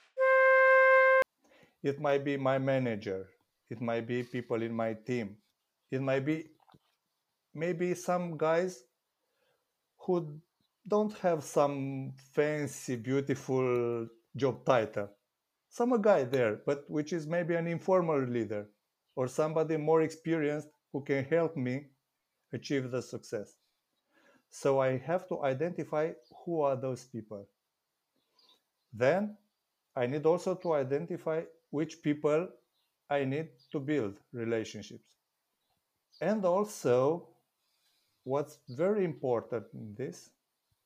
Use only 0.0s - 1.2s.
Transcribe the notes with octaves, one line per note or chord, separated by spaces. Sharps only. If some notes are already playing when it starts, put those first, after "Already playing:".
C5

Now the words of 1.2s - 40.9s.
It might be my manager, it might be people in my team, it might be maybe some guys who don't have some fancy, beautiful job title. Some guy there, but which is maybe an informal leader or somebody more experienced who can help me achieve the success. So I have to identify who are those people. Then I need also to identify which people I need to build relationships. And also, what's very important in this